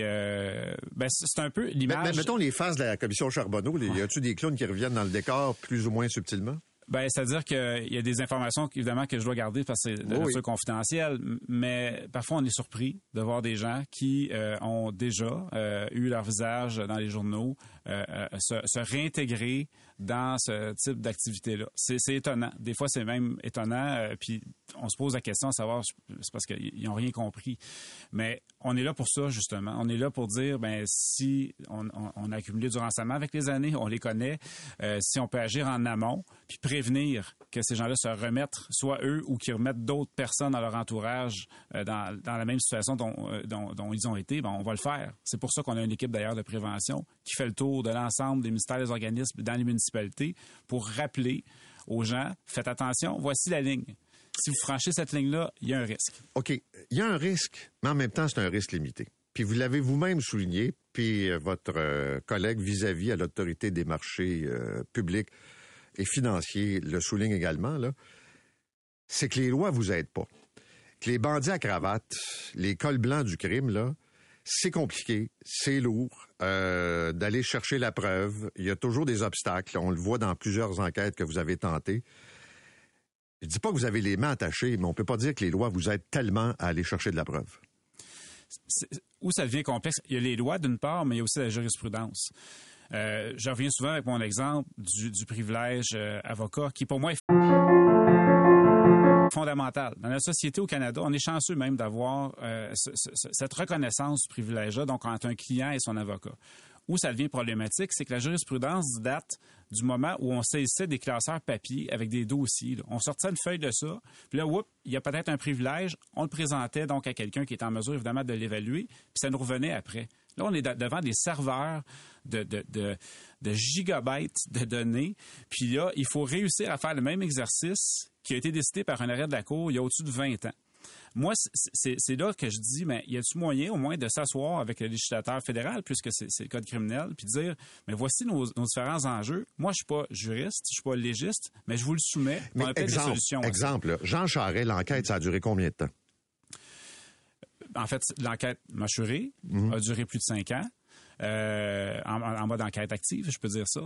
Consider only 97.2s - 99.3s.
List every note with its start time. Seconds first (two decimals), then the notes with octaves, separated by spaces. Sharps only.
97.29 F3
97.49 C#4
97.68 F4
97.87 A3
98.07 F3
98.26 C#4
98.45 F4
98.64 A3
98.84 F3
99.03 C#4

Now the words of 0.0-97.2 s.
Euh, ben c'est un peu l'image... mettons les faces de la commission Charbonneau. Y a-tu des clowns qui reviennent dans le décor plus ou moins subtilement? Ben, c'est-à-dire qu'il y a des informations évidemment que je dois garder parce que c'est de nature confidentielle, mais parfois on est surpris de voir des gens qui euh, ont déjà euh, eu leur visage dans les journaux euh, se, se, réintégrer dans ce type d'activité-là. C'est étonnant. Des fois, c'est même étonnant. puis on se pose la question à savoir, c'est parce qu'ils n'ont rien compris. Mais on est là pour ça, justement. On est là pour dire, ben si on, a accumulé du renseignement avec les années, on les connaît, euh, si on peut agir en amont, puis prévenir que ces gens-là se remettent, soit eux ou qu'ils remettent d'autres personnes dans leur entourage euh, dans, la même situation euh, dont, ils ont été, ben on va le faire. C'est pour ça qu'on a une équipe d'ailleurs de prévention qui fait le tour de l'ensemble des ministères des organismes dans les municipalités pour rappeler aux gens, faites attention, voici la ligne si vous franchez cette ligne-là, il y a un risque. OK. Il y a un risque, mais en même temps, c'est un risque limité. Puis vous l'avez vous-même souligné, puis euh, votre euh, collègue vis-à-vis à, l'autorité des marchés euh, publics et financiers le souligne également, là, c'est que les lois vous aident pas. Que les bandits à cravate, les cols blancs du crime, là, c'est compliqué, c'est lourd d'aller chercher la preuve. Il y a toujours des obstacles. On le voit dans plusieurs enquêtes que vous avez tentées. Je dis pas que vous avez les mains attachées, mais on peut pas dire que les lois vous aident tellement à aller chercher de la preuve. Où ça devient complexe, il y a les lois d'une part, mais il y a aussi la jurisprudence. Euh, je reviens souvent avec mon exemple du, privilège euh, avocat, qui pour moi est